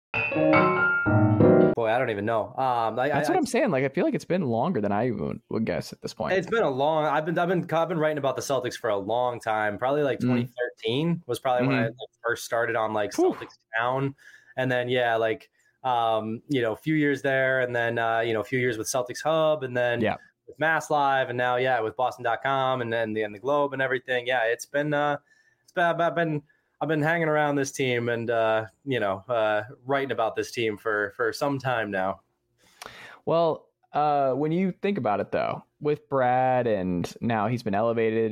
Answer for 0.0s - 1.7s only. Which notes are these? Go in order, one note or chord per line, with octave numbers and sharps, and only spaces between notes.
D#7 E7
D#3 C#5
F#3 C6 E6 C#7
F6
A#1 G#2
D#3 E3 F#3 G3 A#3 C5